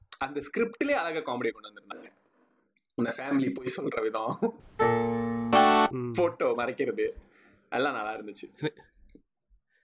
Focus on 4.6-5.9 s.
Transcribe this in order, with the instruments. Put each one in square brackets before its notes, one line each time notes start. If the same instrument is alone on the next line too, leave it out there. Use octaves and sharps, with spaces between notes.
[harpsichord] A#2 A4
[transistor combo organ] A3 D4 F#4 [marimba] D5 G5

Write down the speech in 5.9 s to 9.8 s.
போட்டோ மறைக்கிறது. எல்லாம் நல்லா இருந்துச்சு.